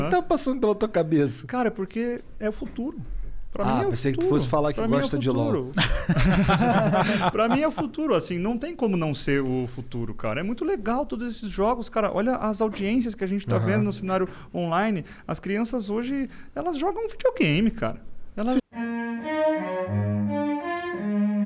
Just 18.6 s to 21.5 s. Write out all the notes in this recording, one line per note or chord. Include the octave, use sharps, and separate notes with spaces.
A#3
D#4
F#3
G#2
D4
F4
G#3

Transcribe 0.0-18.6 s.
que tá passando pela tua cabeça? Cara, porque é o futuro. Pra Ah, mim é pensei que tu futuro. fosse falar que Pra mim é o gosta de futuro. pra mim é o futuro, assim, não tem como não ser o futuro, cara. É muito legal todos esses jogos, cara. Olha as audiências que a gente tá Aham. vendo no cenário online. As crianças hoje, elas jogam videogame, cara. Elas Sim.